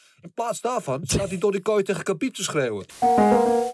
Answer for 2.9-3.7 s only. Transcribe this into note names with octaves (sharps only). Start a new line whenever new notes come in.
A#3 F#5
G#3
A#3 B4
A#3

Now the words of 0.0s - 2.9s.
In plaats daarvan staat hij door die kooi tegen Kapiep te schreeuwen.